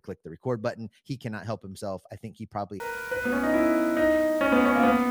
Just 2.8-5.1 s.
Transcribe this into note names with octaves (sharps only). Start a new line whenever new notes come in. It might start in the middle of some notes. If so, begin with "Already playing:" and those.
Already playing: A#4 B4
B4
B3
C#4
D#4
E4
D#4
C#4
B3
C#4
A#3
B3